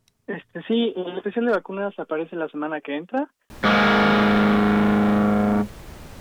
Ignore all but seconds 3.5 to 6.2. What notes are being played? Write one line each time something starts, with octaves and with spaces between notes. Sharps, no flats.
G#2 G#3 A#3